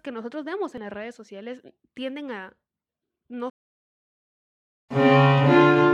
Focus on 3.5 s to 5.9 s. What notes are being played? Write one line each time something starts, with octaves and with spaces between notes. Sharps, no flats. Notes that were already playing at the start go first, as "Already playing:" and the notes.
C#3 C4
D3 F4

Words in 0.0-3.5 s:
que nosotros vemos en las redes sociales tienden a no